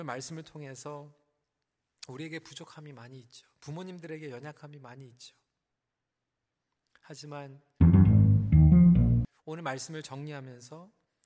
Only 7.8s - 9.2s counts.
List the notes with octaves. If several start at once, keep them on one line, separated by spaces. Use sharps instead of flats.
E2
F#2
G#1
D#2
F3
A#1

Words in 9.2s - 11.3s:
오늘 말씀을 정리하면서